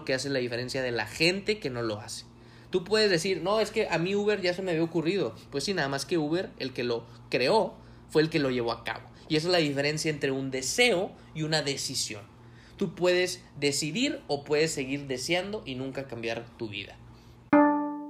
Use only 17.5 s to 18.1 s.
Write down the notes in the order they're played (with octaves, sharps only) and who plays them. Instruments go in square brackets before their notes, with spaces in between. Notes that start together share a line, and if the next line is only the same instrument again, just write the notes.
[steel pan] D4